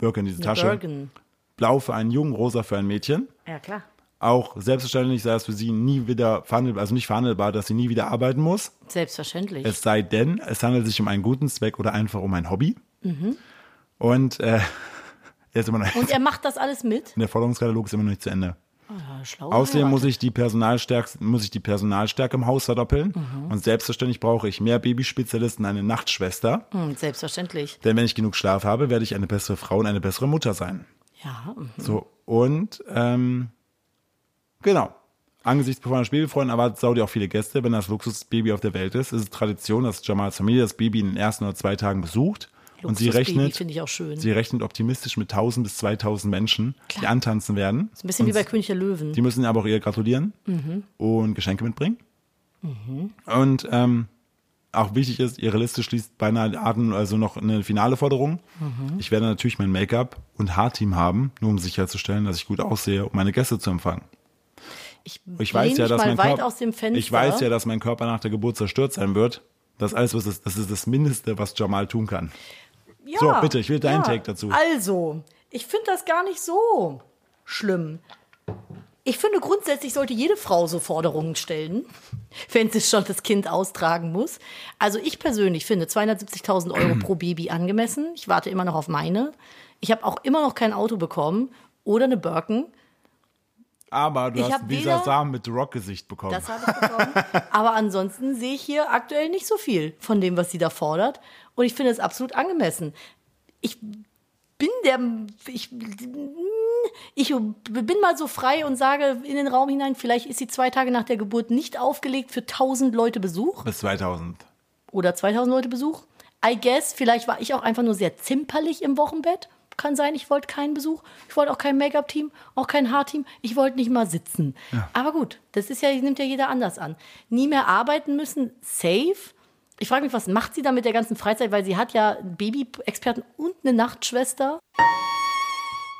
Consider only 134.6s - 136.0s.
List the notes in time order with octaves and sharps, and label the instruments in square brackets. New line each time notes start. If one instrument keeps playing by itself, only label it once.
[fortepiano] A#5 [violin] C#6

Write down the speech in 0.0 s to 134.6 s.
Birkin, diese Tasche. Birkin. Blau für einen Jungen, rosa für ein Mädchen. Ja, klar. Auch selbstverständlich sei es für sie nie wieder verhandelbar, also nicht verhandelbar, dass sie nie wieder arbeiten muss. Selbstverständlich. Es sei denn, es handelt sich um einen guten Zweck oder einfach um ein Hobby. Und äh, er ist immer noch, Mhm. und er macht das alles mit? der Forderungskatalog ist immer noch nicht zu Ende. Ah, schlau Außerdem muss ich die Personalstärke, muss ich die Personalstärke im Haus verdoppeln. Mhm. Und selbstverständlich brauche ich mehr Babyspezialisten, eine Nachtschwester. Hm, selbstverständlich. Denn wenn ich genug Schlaf habe, werde ich eine bessere Frau und eine bessere Mutter sein. Ja. mhm. So, und ähm, genau. Angesichts bevorstehender Babyfreunden erwartet Saudi auch viele Gäste. Wenn das Luxusbaby auf der Welt ist, ist es Tradition, dass Jamals Familie das Baby in den ersten oder zwei Tagen besucht. Und sie rechnet, finde ich auch schön. sie rechnet optimistisch mit 1000 bis 2000 Menschen, die Klar. antanzen werden. Ist ein bisschen und wie bei König der Löwen. die müssen aber auch ihr gratulieren und Geschenke mitbringen. Und ähm, auch wichtig ist, ihre Liste schließt beinahe Arten, also noch eine finale Forderung. Ich werde natürlich mein Make-up und Haarteam haben, nur um sicherzustellen, dass ich gut aussehe, um meine Gäste zu empfangen. Ich, Ich weiß ja, dass mal mein weit Körper, aus dem Fenster. ich weiß ja, dass mein Körper nach der Geburt zerstört sein wird. Das alles, was ist, das ist das Mindeste, was Jamal tun kann. Ja, So, bitte, ich will deinen Take dazu. Also, ich finde das gar nicht so schlimm. Ich finde, grundsätzlich sollte jede Frau so Forderungen stellen, wenn sie schon das Kind austragen muss. Also ich persönlich finde 270.000 Euro pro Baby angemessen. Ich warte immer noch auf meine. Ich habe auch immer noch kein Auto bekommen oder eine Birken. Aber du Ich hast Visa Sam mit Rock-Gesicht bekommen. Das habe ich bekommen. Aber ansonsten sehe ich hier aktuell nicht so viel von dem, was sie da fordert. Und ich finde es absolut angemessen. Ich bin der, ich, ich bin mal so frei und sage in den Raum hinein, vielleicht ist sie zwei Tage nach der Geburt nicht aufgelegt für 1000 Leute Besuch Bis 2000. oder 2000 Leute Besuch. I guess, vielleicht war ich auch einfach nur sehr zimperlich im Wochenbett. Kann sein, ich wollte keinen Besuch. Ich wollte auch kein Make-up-Team, auch kein Haarteam. Ich wollte nicht mal sitzen. Aber gut, das ist ja, nimmt ja jeder anders an. Nie mehr arbeiten müssen, safe. Ich frage mich, was macht sie da mit der ganzen Freizeit? Weil sie hat ja einen Baby-Experten und eine Nachtschwester.